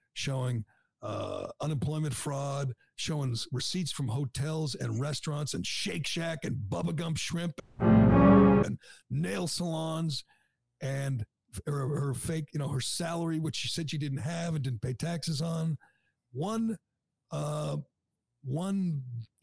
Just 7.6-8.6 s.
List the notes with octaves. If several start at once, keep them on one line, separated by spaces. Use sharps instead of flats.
A#1 A2 C3 F3 G3
C#2 A#2 C#3 F3 G3 C#4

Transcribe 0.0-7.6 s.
showing uh, unemployment fraud, showing receipts from hotels and restaurants and Shake Shack and Bubba Gump Shrimp